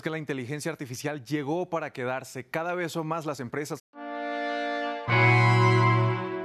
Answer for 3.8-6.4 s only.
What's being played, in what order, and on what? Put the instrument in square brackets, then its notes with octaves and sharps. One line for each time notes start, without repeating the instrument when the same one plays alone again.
[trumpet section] A#3 D4
[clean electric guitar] A#2 F#5 G#5 [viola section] F#3 E4 [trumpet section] B5 C6